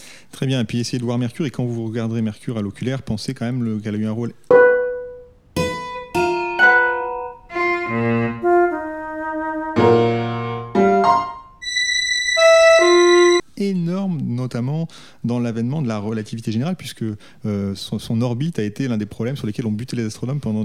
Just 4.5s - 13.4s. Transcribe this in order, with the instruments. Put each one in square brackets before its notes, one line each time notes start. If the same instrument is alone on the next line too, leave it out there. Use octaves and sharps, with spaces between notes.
[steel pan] B4
[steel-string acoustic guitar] B4
[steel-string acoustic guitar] F4 [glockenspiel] A#5 D#7 E7
[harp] B4 F#5
[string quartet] F4
A#2
[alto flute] F4
D#4
[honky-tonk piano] A#2 F#3 A#4
[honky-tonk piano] G3 [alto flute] F5
[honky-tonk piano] A#5 C6
[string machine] B6
[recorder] E5
F4